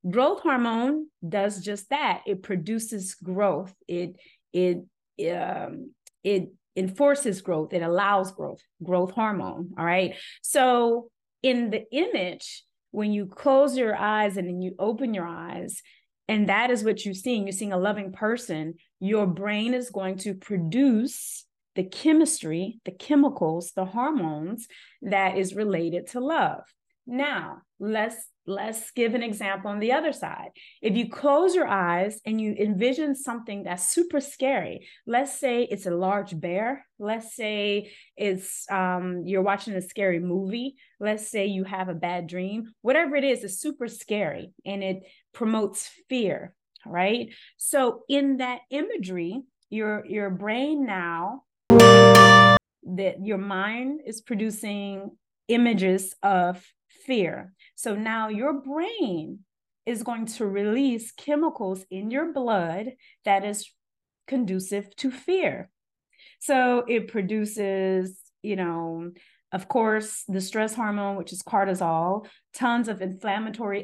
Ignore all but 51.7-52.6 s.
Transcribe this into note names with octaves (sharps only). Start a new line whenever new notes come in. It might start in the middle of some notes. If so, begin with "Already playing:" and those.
Already playing: A#2 G3 A#3
D5
D5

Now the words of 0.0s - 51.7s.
Growth hormone does just that. It produces growth. It it um, it enforces growth. It allows growth. Growth hormone. All right. So in the image, when you close your eyes and then you open your eyes, and that is what you're seeing. You're seeing a loving person. Your brain is going to produce the chemistry, the chemicals, the hormones that is related to love. Now, let's let's give an example on the other side. If you close your eyes and you envision something that's super scary, let's say it's a large bear, let's say it's um, you're watching a scary movie, let's say you have a bad dream, whatever it is, is super scary and it promotes fear, right? So in that imagery, your your brain now